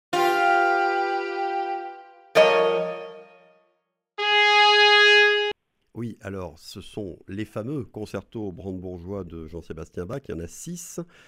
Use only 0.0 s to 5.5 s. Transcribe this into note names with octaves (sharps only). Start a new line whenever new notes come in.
F4 G4 B4
F3 G3 A#4 C#5 D#5
G#4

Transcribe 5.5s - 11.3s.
Oui, alors ce sont les fameux concertos brandebourgeois de Jean-Sébastien Bach. Il y en a six.